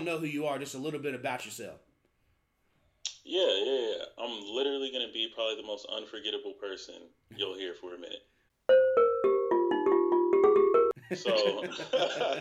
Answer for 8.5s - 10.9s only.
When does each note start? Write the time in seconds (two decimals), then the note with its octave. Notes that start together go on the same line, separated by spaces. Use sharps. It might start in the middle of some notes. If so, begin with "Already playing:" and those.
8.69 C5
8.97 A#4
9.24 G4
9.51 F4
9.71 D#4
9.86 G4
9.92 F4
10.12 F4
10.33 G4
10.44 G#4
10.56 G4
10.74 A#4